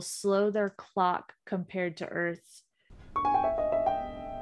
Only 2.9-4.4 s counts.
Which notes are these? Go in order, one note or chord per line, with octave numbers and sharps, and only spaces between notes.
C#6
G#5
G5
E5
D#5
E5
G5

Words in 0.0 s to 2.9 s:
slow their clock compared to Earth's